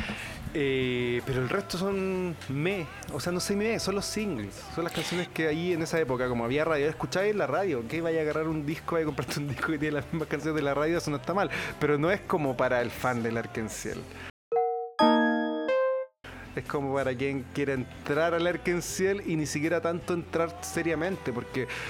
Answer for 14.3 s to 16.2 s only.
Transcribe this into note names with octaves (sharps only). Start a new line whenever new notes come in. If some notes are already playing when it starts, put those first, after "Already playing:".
A#4 F#5
A#3 D#4 D#5 A5 D#6 G#6
C5